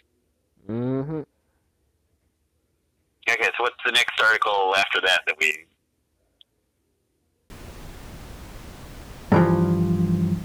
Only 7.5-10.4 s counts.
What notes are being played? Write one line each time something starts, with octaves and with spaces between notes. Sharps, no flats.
G2 E3 F3